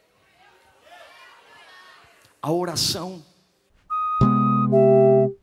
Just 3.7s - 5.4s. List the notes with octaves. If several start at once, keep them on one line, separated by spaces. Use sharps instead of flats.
D#6
C3 G#3 B3
G4 E5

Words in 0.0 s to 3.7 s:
A oração